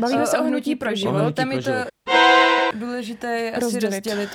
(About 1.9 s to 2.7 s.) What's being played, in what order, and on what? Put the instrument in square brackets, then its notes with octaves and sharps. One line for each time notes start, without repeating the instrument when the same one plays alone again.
[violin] E4 B4 [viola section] C5 F#5 A#5